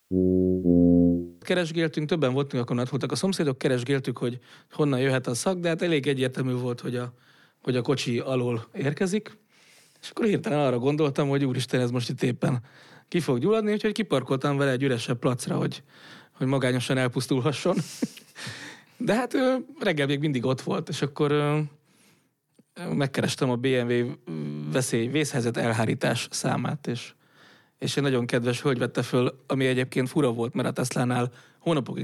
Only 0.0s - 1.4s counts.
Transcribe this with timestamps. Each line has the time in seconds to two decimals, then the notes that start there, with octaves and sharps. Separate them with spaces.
0.12 F#2
0.64 F2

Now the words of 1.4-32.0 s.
keresgéltünk, többen voltunk, akkor ott voltak a szomszédok, keresgéltük, hogy honnan jöhet a szag, de hát elég egyértelmű volt, hogy a, hogy a kocsi alól érkezik. És akkor hirtelen arra gondoltam, hogy úristen, ez most itt éppen ki fog gyulladni, úgyhogy kiparkoltam vele egy üresebb placra, hogy, hogy magányosan elpusztulhasson. De hát reggel még mindig ott volt, és akkor megkerestem a BMW veszély, vészhelyzet elhárítás számát, és, és egy nagyon kedves hölgy vette föl, ami egyébként fura volt, mert a Tesla-nál hónapokig